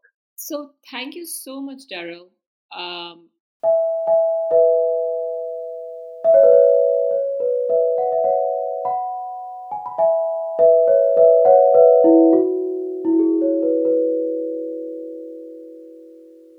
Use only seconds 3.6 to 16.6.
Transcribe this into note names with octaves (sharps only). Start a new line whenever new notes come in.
E5 G#5
E5 G#5
B4 E5
E5
C#5
B4
C#5
C#5
B4
B4 E5
F#5
E5
C#5 F#5
F#5 B5
G#5
B5
E5 G#5
B4 E5
C#5
B4 E5
C#5 F#5
B4 E5
E4
F#4
E4
F#4
G#4
C#5
B4
B4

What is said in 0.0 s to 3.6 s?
So thank you so much, Darryl. Um,